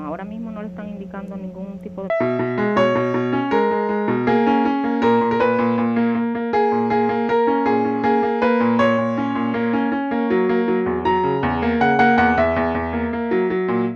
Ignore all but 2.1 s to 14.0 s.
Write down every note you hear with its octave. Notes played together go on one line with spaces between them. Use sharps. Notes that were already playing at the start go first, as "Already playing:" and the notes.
Already playing: E5
B2
B2
G#3
B2 C#5
B2
B2
C#4
G#3 A#4
G#3
G#3
B2
A#3 G#4
C#4
C#4
A#3
A#2 A#4
A#2
A#4
A#2 B4
A#2
A#2
A#3
A#3
A#3
A#3 G#4
A#2
A#3 G#4
A#3
A#3 A#4
C#4
A#2 G#4
C#4
A#3 G#4
A#3
A#3 B4
A#2
A#2 C#5
A#2
C#4
A#2
A#3
C#4
C#4
A#3
F#3
A#3
F#3
E2
F#3 A#5
C#3
E2
A#3
C#3 F#5
A#3 F#5
E2 F#5
E2 E5
E2
E2
A#3
A#3
F#3
F#3
A#2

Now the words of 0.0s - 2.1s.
ahora mismo no le están indicando ningún tipo de